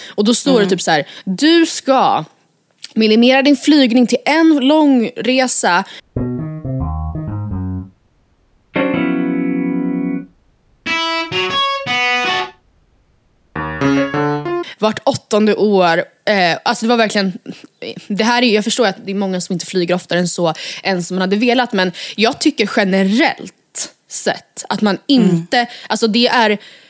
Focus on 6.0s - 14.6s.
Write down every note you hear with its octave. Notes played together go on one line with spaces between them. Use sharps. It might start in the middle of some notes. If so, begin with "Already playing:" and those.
B2
D#3
C3
D#2
D#3
G#2
F#2
F#3 C#4 D4 F#4 C5
F3 F#3 B3 C#4 E4
E4
F#3
C#5
B3
F#4 A5
D#2
C#3
C#5
D3
F4